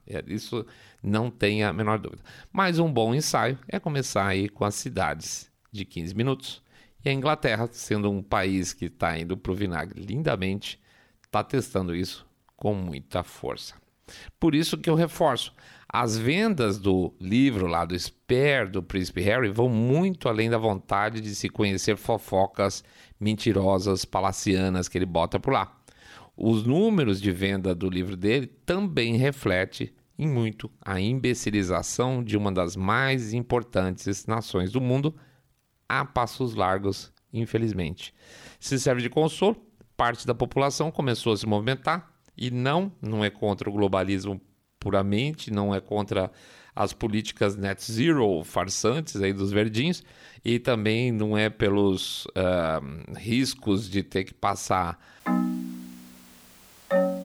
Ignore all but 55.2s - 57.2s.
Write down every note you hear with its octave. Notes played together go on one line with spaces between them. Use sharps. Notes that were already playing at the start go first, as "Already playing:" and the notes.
F#3 B3 D#4
F#3 A#3 C#4 C#5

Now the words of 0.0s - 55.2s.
É, isso não tenha a menor dúvida. Mas um bom ensaio é começar aí com as cidades de 15 minutos. E a Inglaterra, sendo um país que está indo para o vinagre lindamente, está testando isso com muita força. Por isso que eu reforço, as vendas do livro lá do Spare do Príncipe Harry vão muito além da vontade de se conhecer fofocas mentirosas palacianas que ele bota por lá. Os números de venda do livro dele também reflete em muito a imbecilização de uma das mais importantes nações do mundo a passos largos, infelizmente. Se serve de consolo, parte da população começou a se movimentar e não, não é contra o globalismo puramente, não é contra as políticas net zero farsantes aí dos verdinhos e também não é pelos uh, riscos de ter que passar